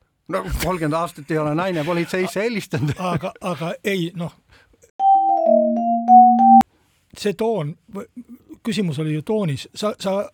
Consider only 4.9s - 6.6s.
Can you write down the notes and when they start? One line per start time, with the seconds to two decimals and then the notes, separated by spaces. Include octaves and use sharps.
5.00 G5
5.15 E4 G5
5.29 F5
5.37 E5
5.46 A#3 D#5
5.77 A#3 F5
6.07 A#3 F#5
6.39 A#3 G5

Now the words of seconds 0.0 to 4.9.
no kolmkümmend aastat ei ole naine politseisse helistanud. aga, aga ei noh,